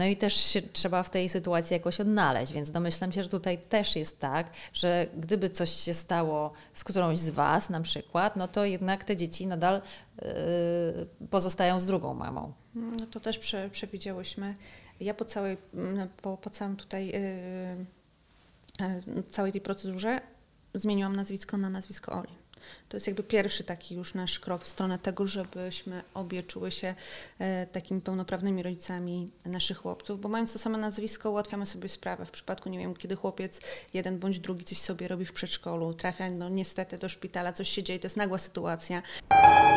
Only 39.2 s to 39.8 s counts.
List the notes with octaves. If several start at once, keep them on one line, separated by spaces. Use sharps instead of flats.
G5
G#5
G#5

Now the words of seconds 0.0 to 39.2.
i też się trzeba w tej sytuacji jakoś odnaleźć, więc domyślam się, że tutaj też jest tak, że gdyby coś się stało z którąś z Was na przykład, no to jednak te dzieci nadal yy, pozostają z drugą mamą. No to też prze, przewidziałyśmy. Ja po całej, po, po całym tutaj, całej tej procedurze zmieniłam nazwisko na nazwisko Oli. To jest jakby pierwszy taki już nasz krok w stronę tego, żebyśmy obie czuły się e, takimi pełnoprawnymi rodzicami naszych chłopców, bo mając to samo nazwisko ułatwiamy sobie sprawę. W przypadku, nie wiem, kiedy chłopiec jeden bądź drugi coś sobie robi w przedszkolu, trafia no niestety do szpitala, coś się dzieje, to jest nagła sytuacja,